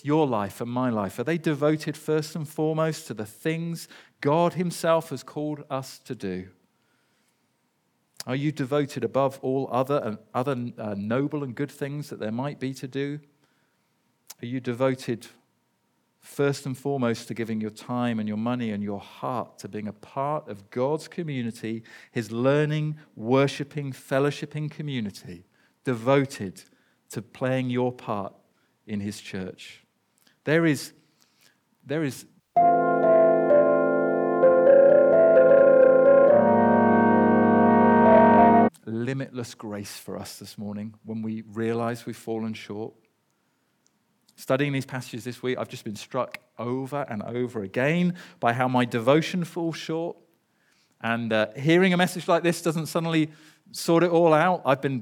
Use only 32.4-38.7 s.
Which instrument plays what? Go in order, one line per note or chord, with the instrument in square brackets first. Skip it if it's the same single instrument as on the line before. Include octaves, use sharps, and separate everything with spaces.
[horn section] E3 A3 C4 F4 [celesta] F5
[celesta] E5
D5
C5
C#5
D5
E5
C5
C#5
C5
B4
C#5
[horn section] G#2 F3 A#3 D#4 F#4 [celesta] D5
[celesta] E5
D#5
F5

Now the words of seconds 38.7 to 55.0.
limitless grace for us this morning when we realize we've fallen short. Studying these passages this week, I've just been struck over and over again by how my devotion falls short and uh, hearing a message like this doesn't suddenly sort it all out. I've been